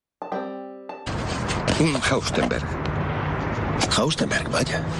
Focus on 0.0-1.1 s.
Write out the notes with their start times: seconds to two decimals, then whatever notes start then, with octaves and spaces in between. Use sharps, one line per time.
0.22 A5
0.32 G3 C4 G5
0.89 A5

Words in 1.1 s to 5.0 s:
un Haustenberg. Haustenberg, vaya.